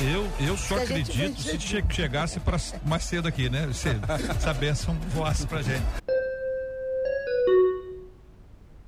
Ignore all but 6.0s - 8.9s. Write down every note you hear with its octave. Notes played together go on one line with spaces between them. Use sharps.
C5
C#5
B4
F#4